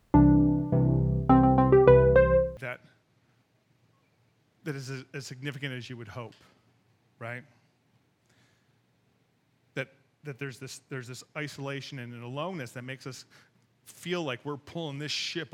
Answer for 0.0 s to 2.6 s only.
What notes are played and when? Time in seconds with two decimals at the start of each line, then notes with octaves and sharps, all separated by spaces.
0.14 C2 C3 E3 D4
0.72 C2 C3 E3
1.29 C2 C3 E3 C4
1.43 C4
1.58 C4
1.72 G4
1.86 C2 C3 E3 B4
2.16 C5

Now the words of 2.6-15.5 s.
that, that is as, as significant as you would hope, right? That, that there's, this, there's this isolation and an aloneness that makes us feel like we're pulling this ship